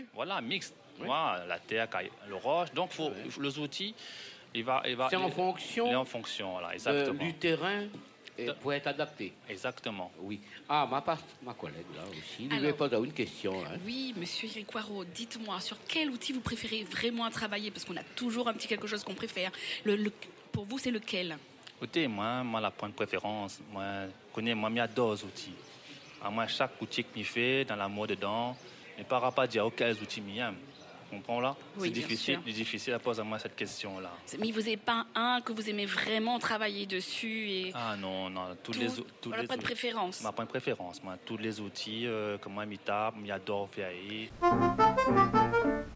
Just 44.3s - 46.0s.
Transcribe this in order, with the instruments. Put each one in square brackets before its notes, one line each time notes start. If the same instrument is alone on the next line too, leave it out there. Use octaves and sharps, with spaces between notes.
[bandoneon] F4
[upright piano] A#2 G3 C4
[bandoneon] F4
[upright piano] C2 [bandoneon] A4
[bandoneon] C5
[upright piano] A#2 G3 C4
[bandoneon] G4
[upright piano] A#2 [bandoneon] A4
[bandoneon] A#4
[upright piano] A3 D4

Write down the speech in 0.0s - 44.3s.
Voilà, mixte. Oui. Voilà, la terre, le roche. Donc, faut, Ouais. les outils, il va, il va. C'est en il- fonction il est en fonction, voilà, euh, exactement. du terrain et pour être adapté. Exactement. Oui. Ah, ma, part- ma collègue là aussi, il Alors. lui pose une question. hein. Oui, monsieur Eric Poirot, dites-moi, sur quel outil vous préférez vraiment travailler? Parce qu'on a toujours un petit quelque chose qu'on préfère. Le, le- pour vous, c'est lequel? Écoutez, moi, moi, la point de préférence, moi, connais, moi, j'adore les outils. À moi, chaque outil que je fais, dans l'amour dedans, mais par rapport à dire, quels outils j'aime. Comprends là Oui, C'est difficile, difficile à poser à moi cette question-là. Mais vous n'avez pas un que vous aimez vraiment travailler dessus et Ah non, non, tous tout- les, ou- tous voilà, les pas de préférence. Ma point de préférence, moi, tous les outils euh, que moi, je tape, j'adore faire.